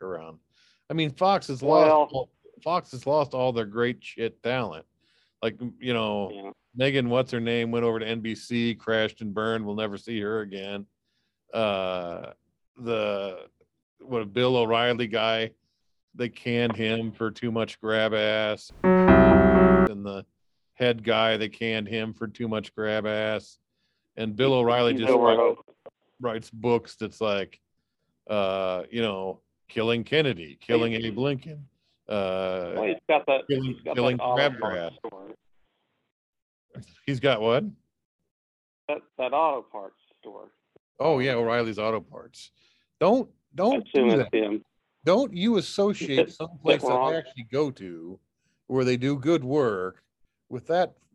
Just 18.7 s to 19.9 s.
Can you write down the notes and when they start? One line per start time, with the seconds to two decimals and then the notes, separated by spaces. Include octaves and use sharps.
18.84 F#3
19.08 C2
19.31 C2
19.55 F#3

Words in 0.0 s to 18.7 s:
around? I mean, Fox has lost Well- all, Fox has lost all their great shit talent. Like you know. Megyn, what's her name, went over to NBC, crashed and burned. We'll never see her again. Uh, the what a Bill O'Reilly guy, they canned him for too much grab ass,